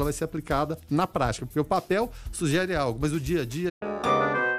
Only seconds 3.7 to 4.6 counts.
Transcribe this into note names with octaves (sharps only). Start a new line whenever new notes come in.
D2 G#3
D#2 C#3 G#3 B3 D#5 D6
D4
B2 C5